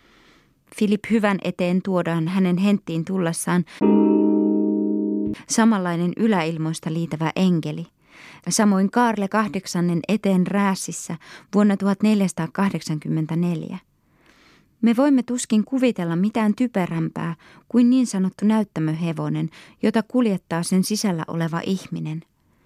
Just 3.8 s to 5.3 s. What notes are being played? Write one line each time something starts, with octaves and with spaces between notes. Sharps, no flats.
G#3 C#4 D#4 F#4 G4 A4